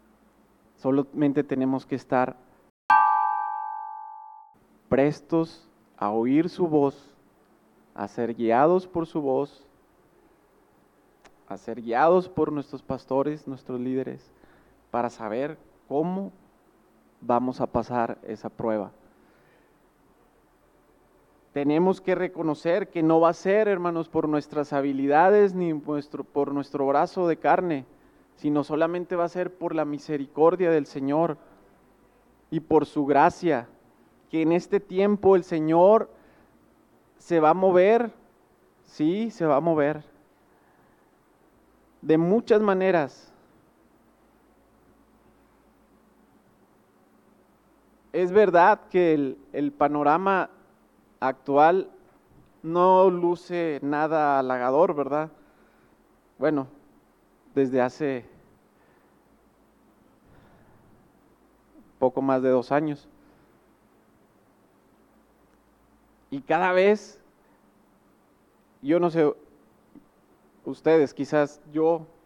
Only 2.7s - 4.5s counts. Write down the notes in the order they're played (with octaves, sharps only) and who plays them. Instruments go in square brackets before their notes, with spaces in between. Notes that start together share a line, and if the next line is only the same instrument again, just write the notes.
[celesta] G#5 A5 B5 D6 G6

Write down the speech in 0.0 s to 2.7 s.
solamente tenemos que estar